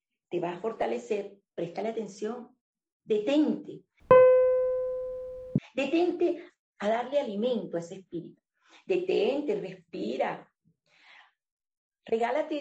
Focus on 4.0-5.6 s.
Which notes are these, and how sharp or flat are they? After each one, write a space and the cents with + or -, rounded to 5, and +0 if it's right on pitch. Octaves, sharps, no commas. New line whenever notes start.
C5 -45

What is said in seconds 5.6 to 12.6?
Detente a darle alimento a ese espíritu. Detente, respira. Regálate